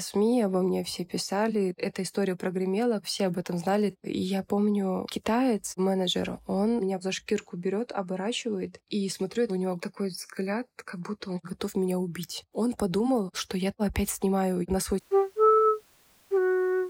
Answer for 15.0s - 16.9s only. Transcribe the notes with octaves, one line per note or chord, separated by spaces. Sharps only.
G4
A4
G4
F#4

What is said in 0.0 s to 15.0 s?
СМИ, обо мне все писали. Эта история прогремела, все об этом знали. И я помню, китаец, менеджер, он меня за шкирку берет, оборачивает, и смотрю, у него такой взгляд, как будто он готов меня убить. Он подумал, что я опять снимаю на свой